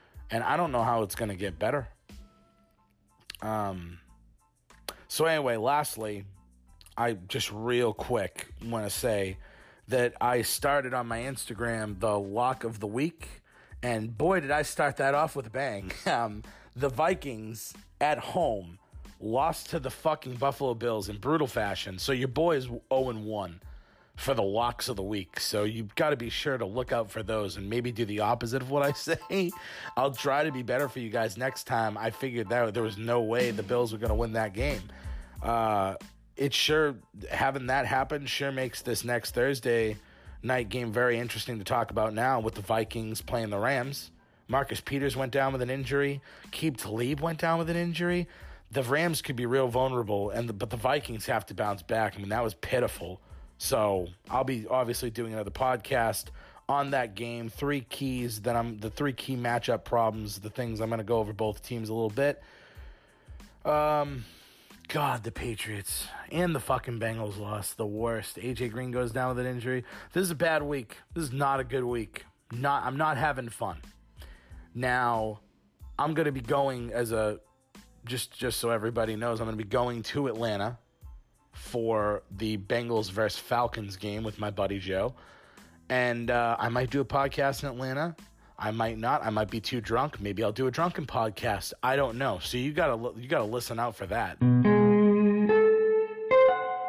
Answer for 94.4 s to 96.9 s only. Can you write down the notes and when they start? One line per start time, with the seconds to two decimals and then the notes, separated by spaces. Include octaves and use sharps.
94.41 B2
94.65 G#3
95.49 A4
96.31 C5
96.48 F#5